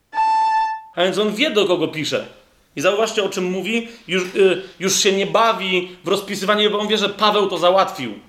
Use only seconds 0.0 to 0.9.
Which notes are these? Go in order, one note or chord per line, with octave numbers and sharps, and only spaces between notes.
A5